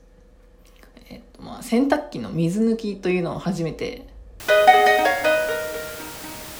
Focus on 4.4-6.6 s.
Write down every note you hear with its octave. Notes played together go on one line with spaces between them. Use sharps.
G#4 B4 D#5
D#5 F#5
G#4
D#5 F#5
D#4
C#5 F5
D#4 B4 D#5
A#4
A#4
D#4
D#4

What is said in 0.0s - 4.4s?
えっとまあ洗濯機の水抜きというのを初めて